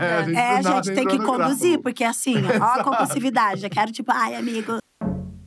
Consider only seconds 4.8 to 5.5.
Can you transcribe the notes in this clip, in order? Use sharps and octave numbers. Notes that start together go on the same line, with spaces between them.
G1 F2 C#3 F#3 A3